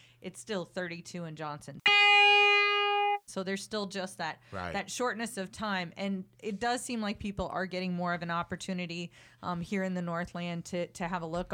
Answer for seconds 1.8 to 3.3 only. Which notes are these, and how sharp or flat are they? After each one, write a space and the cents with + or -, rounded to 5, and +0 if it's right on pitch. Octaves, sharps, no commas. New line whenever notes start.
G#4 -25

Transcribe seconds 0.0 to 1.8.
It's still 32 in Johnson.